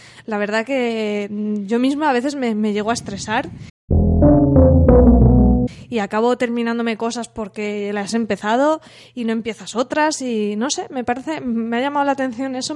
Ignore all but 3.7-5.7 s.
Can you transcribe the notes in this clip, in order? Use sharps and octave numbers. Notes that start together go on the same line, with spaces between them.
E1
C#3 D4
E2 C4
B1 B3
A#3
B2 A3
G#3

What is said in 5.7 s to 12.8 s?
y acabo terminándome cosas porque las he empezado y no empiezas otras y no sé, me parece, me ha llamado la atención eso,